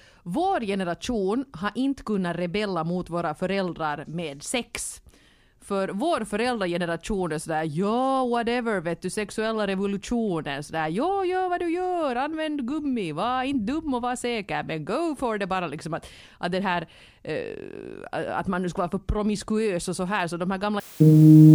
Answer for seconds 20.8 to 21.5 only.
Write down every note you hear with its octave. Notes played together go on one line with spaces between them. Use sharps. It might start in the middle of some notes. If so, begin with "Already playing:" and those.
D#3